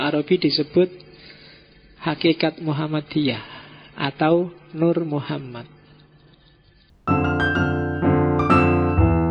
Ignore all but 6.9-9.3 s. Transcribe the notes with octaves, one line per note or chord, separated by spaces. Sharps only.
F2 D3 F3 E6
F6
G6
F2 D3 F3 F6
F2 D3 F3
D6
F2 D3 F3 E6
E2 E3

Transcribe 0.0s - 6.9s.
Arabi disebut hakikat Muhammadiyah atau Nur Muhammad.